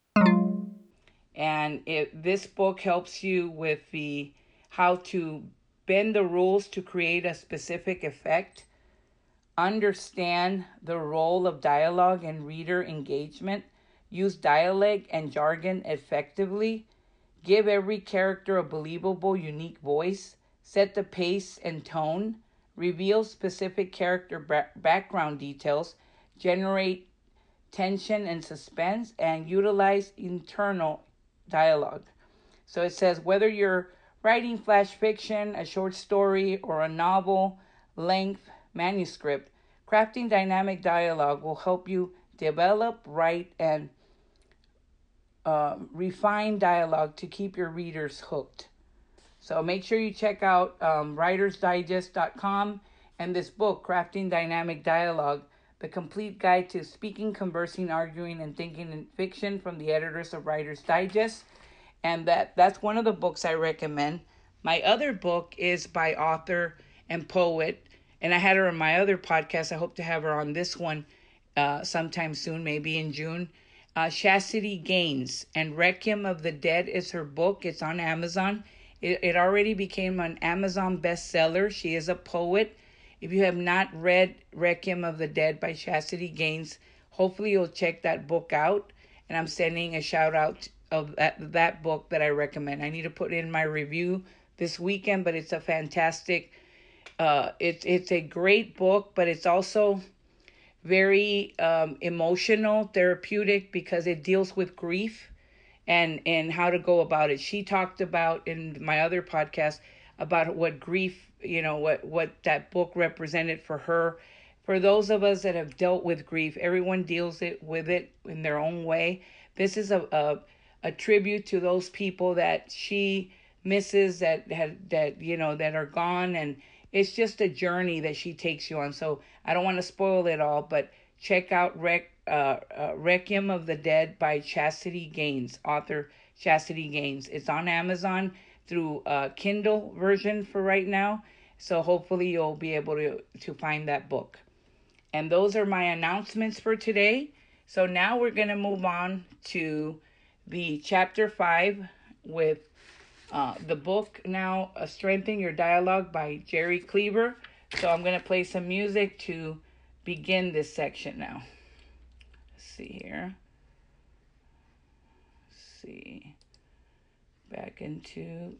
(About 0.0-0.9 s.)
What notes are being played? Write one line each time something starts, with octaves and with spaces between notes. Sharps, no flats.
F#3 G#3 F4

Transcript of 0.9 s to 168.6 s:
And it, this book helps you with the how to bend the rules to create a specific effect, understand the role of dialogue and reader engagement, use dialect and jargon effectively, give every character a believable, unique voice, set the pace and tone, reveal specific character background details, generate tension and suspense, and utilize internal dialogue. So it says whether you're writing flash fiction, a short story, or a novel length manuscript, crafting dynamic dialogue will help you develop, write, and uh, refine dialogue to keep your readers hooked. So make sure you check out um, writersdigest.com and this book, Crafting Dynamic Dialogue, the complete guide to speaking, conversing, arguing, and thinking in fiction from the editors of Writer's Digest and that that's one of the books I recommend. My other book is by author and poet, and I had her on my other podcast. I hope to have her on this one uh, sometime soon, maybe in June. Uh, Chastity Gaines and Requiem of the Dead is her book. It's on Amazon. It, it already became an Amazon bestseller. She is a poet. If you have not read Requiem of the Dead by Chastity Gaines, hopefully you'll check that book out. And I'm sending a shout out of that, that book that I recommend. I need to put in my review this weekend, but it's a fantastic, uh, it's it's a great book, but it's also very um, emotional, therapeutic because it deals with grief and and how to go about it. She talked about in my other podcast about what grief, you know, what what that book represented for her. For those of us that have dealt with grief, everyone deals it with it in their own way. This is a, a a tribute to those people that she misses that had that you know that are gone. And it's just a journey that she takes you on. So i don't want to spoil it all but check out Rec, uh, uh, requiem of the dead by chastity gaines author chastity gaines. It's on amazon through uh, kindle version for right now. So hopefully you'll be able to to find that book. And those are my announcements for today. So now we're going to move on to the chapter 5 with uh, the book now uh, Strengthen Your Dialogue by Jerry Cleaver. So I'm going to play some music to begin this section now. Let's see here. Let's see. Back into.